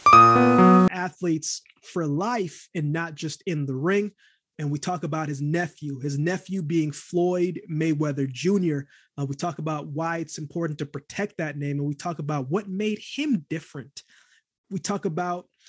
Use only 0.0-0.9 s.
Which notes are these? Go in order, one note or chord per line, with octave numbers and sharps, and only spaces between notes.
D6
A#2 D#6
B3
F#3